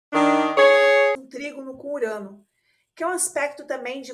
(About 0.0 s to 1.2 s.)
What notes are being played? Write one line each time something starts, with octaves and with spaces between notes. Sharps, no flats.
D#3 D4
G#4 C#5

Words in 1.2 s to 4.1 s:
um trígono com Urano, que é um aspecto também de